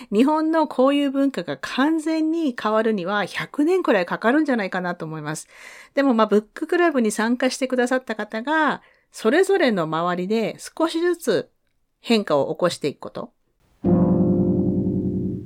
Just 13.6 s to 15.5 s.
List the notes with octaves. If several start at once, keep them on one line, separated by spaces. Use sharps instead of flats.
F1 B1 G2 F3